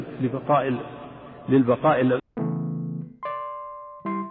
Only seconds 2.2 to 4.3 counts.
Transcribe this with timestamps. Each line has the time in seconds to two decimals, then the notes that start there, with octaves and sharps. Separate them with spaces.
2.37 C#3 E3 A3 B3
3.23 D5 C6
4.05 G3 E4 C6